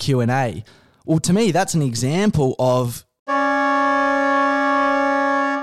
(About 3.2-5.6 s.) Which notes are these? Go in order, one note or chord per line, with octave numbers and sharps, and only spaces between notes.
C#4 C#5 D5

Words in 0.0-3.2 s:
Q&A. Well, to me, that's an example of